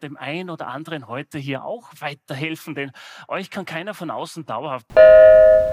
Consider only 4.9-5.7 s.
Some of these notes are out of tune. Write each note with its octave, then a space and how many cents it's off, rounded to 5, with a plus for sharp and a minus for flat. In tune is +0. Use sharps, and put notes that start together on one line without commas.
C5 +0 D#5 +20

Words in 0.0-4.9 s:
dem einen oder anderen heute hier auch weiterhelfen, denn euch kann keiner von außen dauerhaft